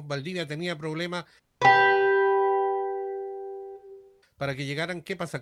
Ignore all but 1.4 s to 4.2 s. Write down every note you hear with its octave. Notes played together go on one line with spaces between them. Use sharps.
G4 B4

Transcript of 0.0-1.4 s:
¿Valdivia tenía problemas